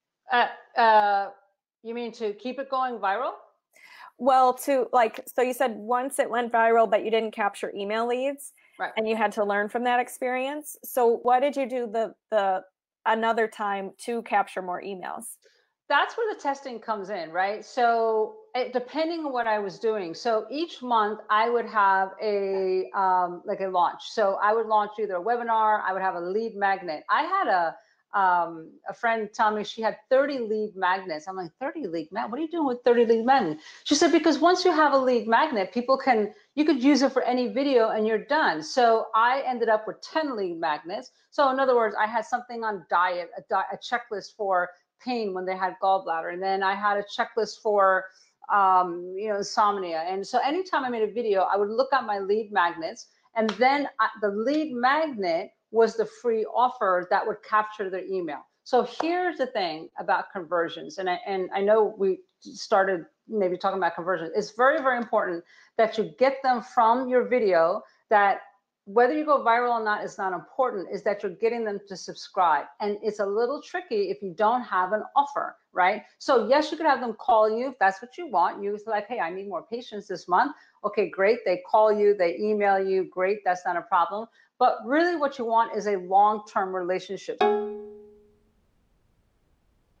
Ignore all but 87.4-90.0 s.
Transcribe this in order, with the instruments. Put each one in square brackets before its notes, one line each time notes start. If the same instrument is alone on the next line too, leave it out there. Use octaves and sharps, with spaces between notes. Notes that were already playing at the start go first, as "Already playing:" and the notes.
[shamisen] A3 G#4 F#5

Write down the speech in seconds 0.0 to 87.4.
Uh, uh, you mean to keep it going viral? Well, to like, so you said once it went viral, but you didn't capture email leads, right? And you had to learn from that experience. So, what did you do the the another time to capture more emails? That's where the testing comes in, right? So, it, depending on what I was doing, so each month I would have a um, like a launch. So, I would launch either a webinar, I would have a lead magnet. I had a um, a friend told me she had 30 lead magnets. I'm like, 30 lead magnet? What are you doing with 30 lead magnets? She said, because once you have a lead magnet, people can, you could use it for any video and you're done. So I ended up with 10 lead magnets. So in other words, I had something on diet, a, di- a checklist for pain when they had gallbladder. And then I had a checklist for, um, you know, insomnia. And so anytime I made a video, I would look at my lead magnets and then I, the lead magnet was the free offer that would capture their email. So here's the thing about conversions, and I, and I know we started maybe talking about conversions. It's very very important that you get them from your video. That whether you go viral or not is not important. Is that you're getting them to subscribe, and it's a little tricky if you don't have an offer, right? So yes, you could have them call you if that's what you want. You like, hey, I need more patients this month. Okay, great. They call you, they email you. Great, that's not a problem. But really, what you want is a long term relationship.